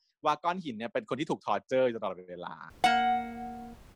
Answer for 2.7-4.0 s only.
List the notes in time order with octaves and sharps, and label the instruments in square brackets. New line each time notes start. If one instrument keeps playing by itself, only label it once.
[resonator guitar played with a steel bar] A#3 F#5